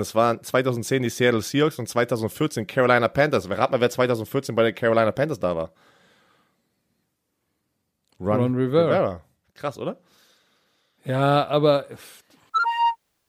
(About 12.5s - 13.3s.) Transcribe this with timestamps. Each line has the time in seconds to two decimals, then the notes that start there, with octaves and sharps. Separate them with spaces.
12.54 E6
12.60 F6
12.66 A#5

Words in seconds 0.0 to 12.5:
Das waren 2010 die Seattle Seahawks und 2014 Carolina Panthers. Rat mal, wer 2014 bei den Carolina Panthers da war. Ron, Ron Rivera. Rivera. Krass, oder? Ja, aber